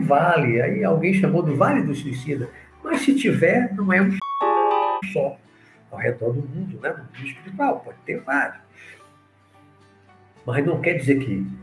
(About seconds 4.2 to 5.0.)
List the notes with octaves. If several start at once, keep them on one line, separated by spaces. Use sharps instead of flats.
C#6
F4 G4 G#4 D5 G#5 A5
C5
G5 A5 B5 D#6
D5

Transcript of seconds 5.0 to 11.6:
só, ao redor do mundo, né? no mundo espiritual, pode ter vários. Mas não quer dizer que